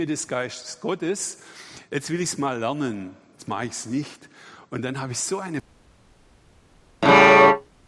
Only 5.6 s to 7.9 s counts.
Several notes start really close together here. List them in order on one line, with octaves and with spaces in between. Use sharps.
A2 C#3 G3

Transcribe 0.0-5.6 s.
des Geistes Gottes. Jetzt will ich es mal lernen. Jetzt mache ich es nicht. Und dann habe ich so eine